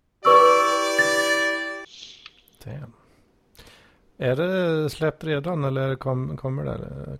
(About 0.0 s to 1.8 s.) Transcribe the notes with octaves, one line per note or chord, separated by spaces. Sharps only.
E4 G4 B4 D5 C#6 E6
A6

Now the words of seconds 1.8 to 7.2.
Damn. Är det släppt redan eller kom, kommer det?